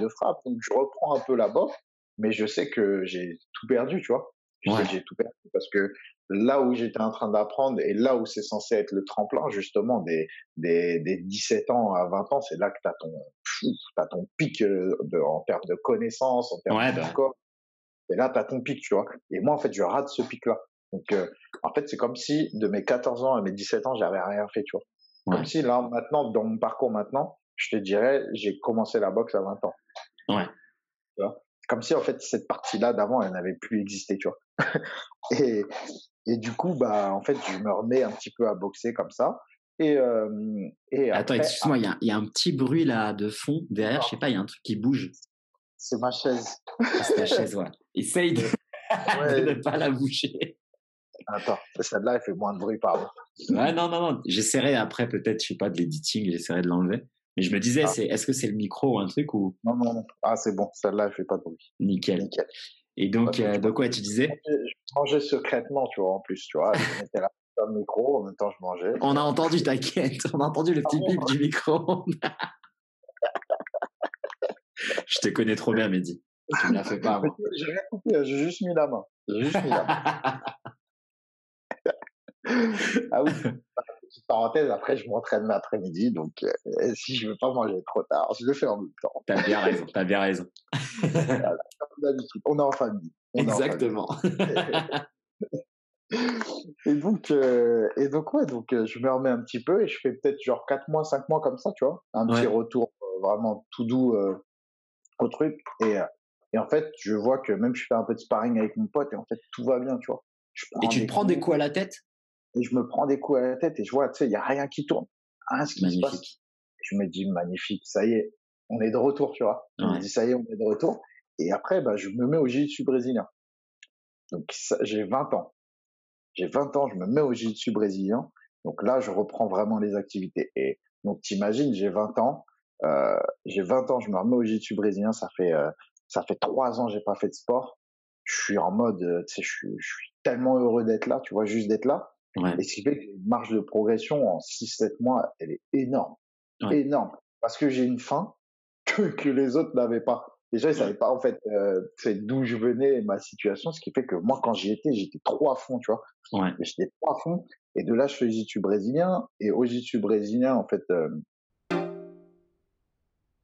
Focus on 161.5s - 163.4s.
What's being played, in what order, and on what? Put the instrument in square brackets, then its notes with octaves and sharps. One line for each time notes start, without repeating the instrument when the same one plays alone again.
[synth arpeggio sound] F3 D4 F4 G4 D#5